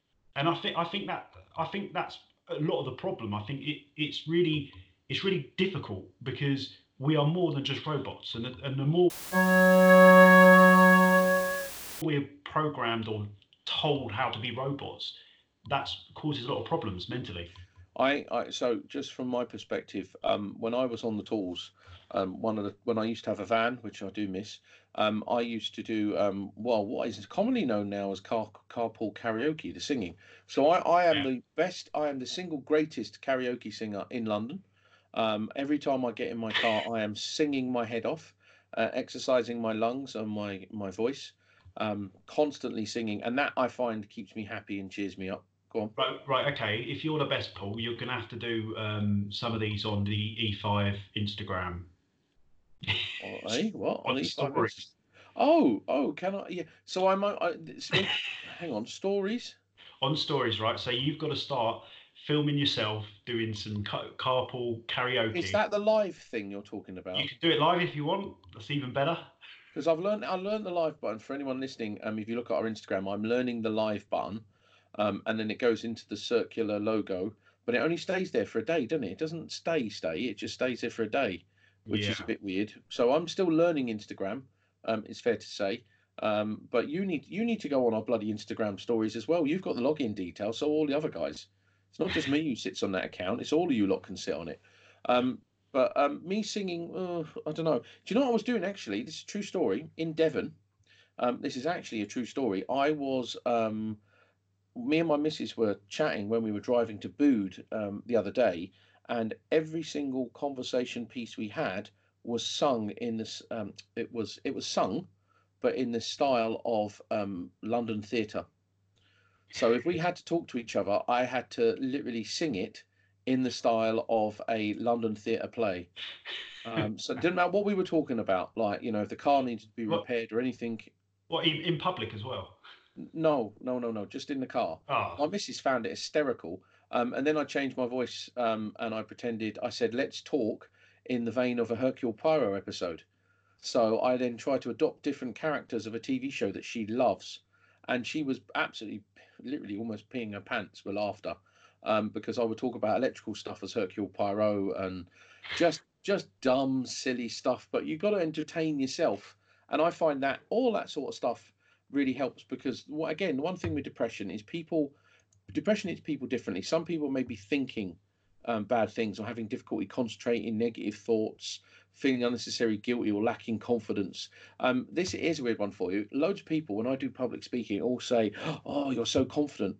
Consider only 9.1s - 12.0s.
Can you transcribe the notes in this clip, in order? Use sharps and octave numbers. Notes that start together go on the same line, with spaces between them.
F#3 C#5